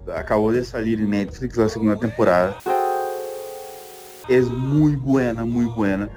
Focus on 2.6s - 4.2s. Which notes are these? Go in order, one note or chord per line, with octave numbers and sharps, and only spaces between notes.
F#4 G#4 A4 C5 D#5 G5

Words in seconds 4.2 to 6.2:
Es muy buena, muy buena.